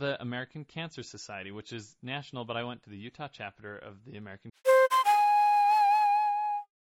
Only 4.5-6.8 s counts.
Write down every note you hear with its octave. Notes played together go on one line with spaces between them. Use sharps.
C5
C6
G#5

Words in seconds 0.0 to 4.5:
the American Cancer Society, which is national, but I went to the Utah chapter of the American